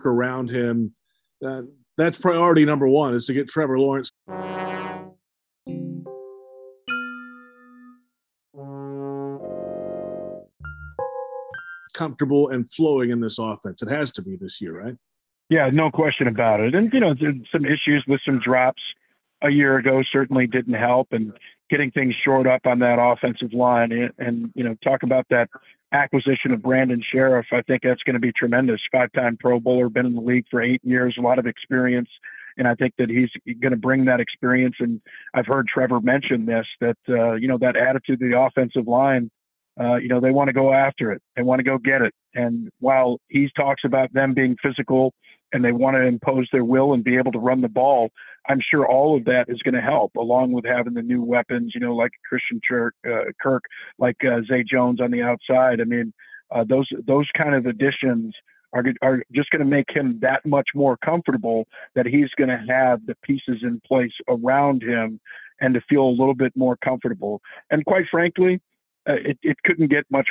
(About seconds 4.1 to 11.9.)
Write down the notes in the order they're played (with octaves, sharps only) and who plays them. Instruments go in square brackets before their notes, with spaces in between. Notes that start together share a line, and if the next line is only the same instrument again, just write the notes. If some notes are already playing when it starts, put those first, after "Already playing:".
[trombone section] G2 D#3 F#3
[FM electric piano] D3 F3 C4
G4 C5
[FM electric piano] B3 D#6 A6 [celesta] F6 D#7 F#7
[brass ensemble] C#3
F#1 F2 F4 C5 D#5
[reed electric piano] D2 F6
B4 C5 G#5
F6 G6